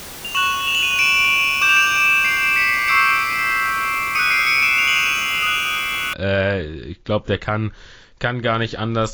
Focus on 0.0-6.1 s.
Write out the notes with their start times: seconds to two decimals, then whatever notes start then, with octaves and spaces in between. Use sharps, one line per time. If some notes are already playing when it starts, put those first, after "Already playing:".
0.25 F7
0.35 C#6 F#6 E7 F#7
0.67 F7
0.75 F#7
0.83 D#7 F7
0.99 D7 E7
1.61 D6 G6 E7
1.69 F7
1.76 D7 E7
2.25 C7 D7
2.56 B6 C#7
2.88 C#6 E6 G6 C7 D7
4.15 D#6 F#6 C#7 D#7
4.30 C7 D7
4.47 C#7 D#7
4.62 D7 E7
4.78 F7
4.87 F#7
4.95 D#7 F7
5.43 D#6 F#6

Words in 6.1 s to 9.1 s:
Äh, ich glaube, der kann kann gar nicht anders.